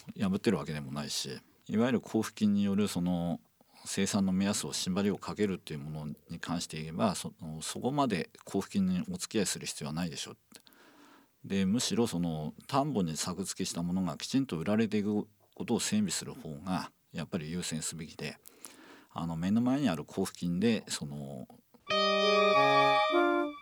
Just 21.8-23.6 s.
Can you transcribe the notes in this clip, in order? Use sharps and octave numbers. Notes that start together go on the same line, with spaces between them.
G3 D#5 D6
G#4
C#3 G#5
D4 F4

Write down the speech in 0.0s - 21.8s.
破ってるわけでもないしいわゆる交付金によるその生産の目安を縛りをかけるっていうものに関して言えばそそこまで交付金にお付き合いする必要はないでしょう。でむしろその田んぼに作付けしたものがきちんと売られていくことを整備する方がやっぱり優先すべきであの目の前にある交付金でその